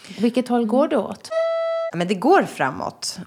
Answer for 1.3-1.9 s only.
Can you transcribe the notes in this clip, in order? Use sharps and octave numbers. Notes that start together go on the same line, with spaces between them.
E5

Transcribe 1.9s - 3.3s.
Ja, men det går framåt.